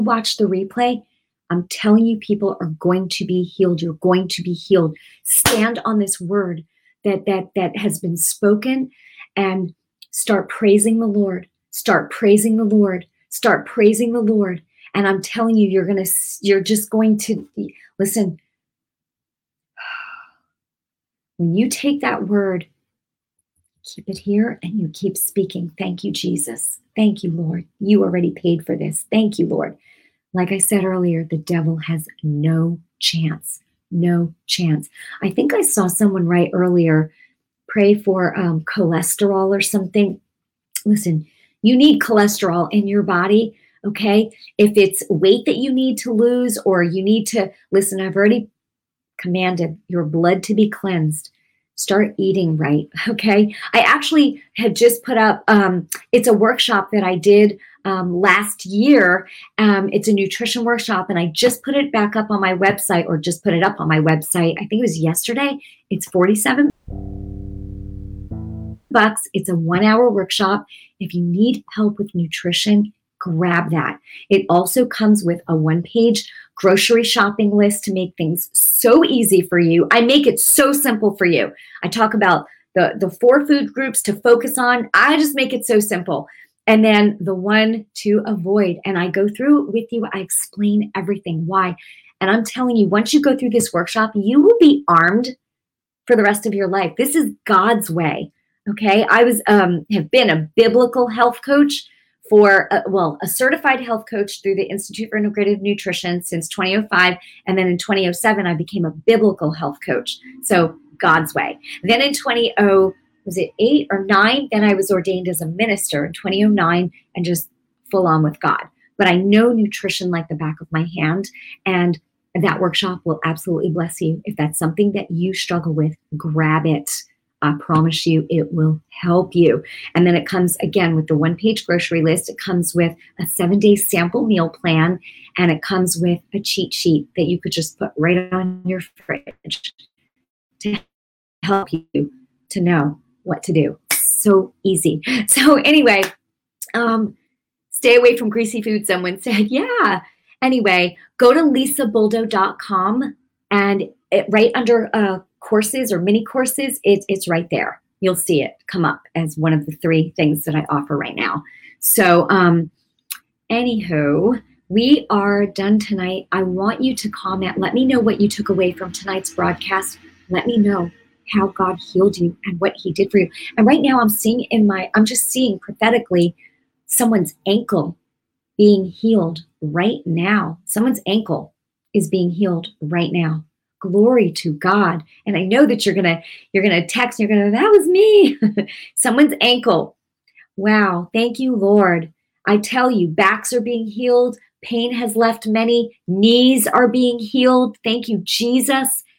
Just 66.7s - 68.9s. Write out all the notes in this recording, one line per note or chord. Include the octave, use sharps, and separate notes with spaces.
D1 G2
E2 A2 E3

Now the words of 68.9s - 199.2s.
bucks it's a one hour workshop if you need help with nutrition grab that. It also comes with a one page grocery shopping list to make things so easy for you. I make it so simple for you. I talk about the, the four food groups to focus on. I just make it so simple. And then the one to avoid. And I go through it with you. I explain everything. Why? And I'm telling you, once you go through this workshop, you will be armed for the rest of your life. This is God's way. Okay. I was, um, have been a biblical health coach for, a, well, a certified health coach through the Institute for Integrative Nutrition since 2005. And then in 2007, I became a biblical health coach. So God's way. Then in 20, was it eight or nine? Then I was ordained as a minister in 2009 and just full on with God. But I know nutrition like the back of my hand. And that workshop will absolutely bless you. If that's something that you struggle with, grab it. I promise you it will help you. And then it comes again with the one page grocery list. It comes with a seven day sample meal plan and it comes with a cheat sheet that you could just put right on your fridge to help you to know what to do. So easy. So, anyway, um, stay away from greasy food, someone said. Yeah. Anyway, go to lisaboldo.com and it, right under uh, courses or mini courses, it, it's right there. You'll see it come up as one of the three things that I offer right now. So, um, anywho, we are done tonight. I want you to comment. Let me know what you took away from tonight's broadcast. Let me know how God healed you and what He did for you. And right now, I'm seeing in my, I'm just seeing prophetically someone's ankle being healed right now. Someone's ankle is being healed right now glory to God. And I know that you're gonna you're gonna text. You're gonna that was me. Someone's ankle. Wow. Thank you, Lord. I tell you, backs are being healed. Pain has left many. Knees are being healed. Thank you, Jesus.